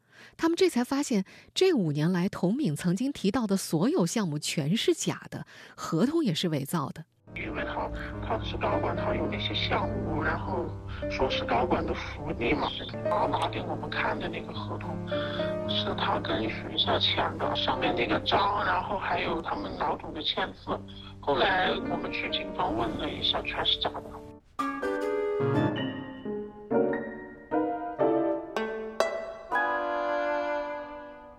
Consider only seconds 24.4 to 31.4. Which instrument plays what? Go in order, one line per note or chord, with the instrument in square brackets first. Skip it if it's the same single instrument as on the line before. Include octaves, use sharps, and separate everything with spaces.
[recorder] C#4 [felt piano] D6
[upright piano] D4 B4 G6 [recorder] G4
[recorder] G#4
[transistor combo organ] A#2 C#3
[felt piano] G#2 F3 [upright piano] D4 D#5 [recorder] A5
[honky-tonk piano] C4 A#6 F7 F#7
G#3
A3 A#3 C#4 D4 F#4 A#4
A#6
D#4 A#4 B4 F5
E4 F4 G4 A4 D5 D#5
[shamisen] A3
E5
[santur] B3 B4 G#5 [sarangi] D4 [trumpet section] F4